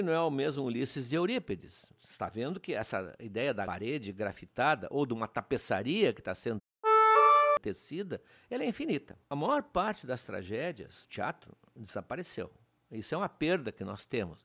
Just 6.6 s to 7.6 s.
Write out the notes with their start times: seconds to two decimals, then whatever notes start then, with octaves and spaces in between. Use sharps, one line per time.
6.85 A4
7.16 D5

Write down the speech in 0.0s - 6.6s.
e não é o mesmo Ulisses de Eurípides. Está vendo que essa ideia da parede grafitada ou de uma tapeçaria que está sendo